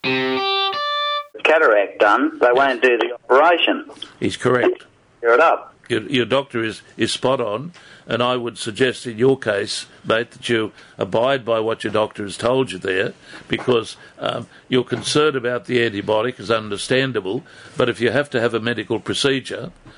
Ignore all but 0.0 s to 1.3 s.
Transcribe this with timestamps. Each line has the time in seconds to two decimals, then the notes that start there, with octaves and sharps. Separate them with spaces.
0.05 C3
0.37 G4
0.74 D5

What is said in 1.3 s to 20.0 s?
cataract done, they won't do the operation. He's correct. Clear it up. Your, your doctor is, is spot on, and I would suggest in your case, mate, that you abide by what your doctor has told you there, because um, your concern about the antibiotic is understandable. But if you have to have a medical procedure,